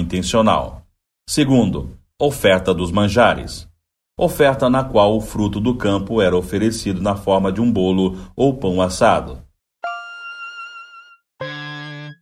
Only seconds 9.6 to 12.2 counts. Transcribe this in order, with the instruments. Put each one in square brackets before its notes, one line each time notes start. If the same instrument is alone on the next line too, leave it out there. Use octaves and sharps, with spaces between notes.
[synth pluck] F5 D6 [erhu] F6
[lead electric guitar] D3 [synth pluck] C5 [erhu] G#6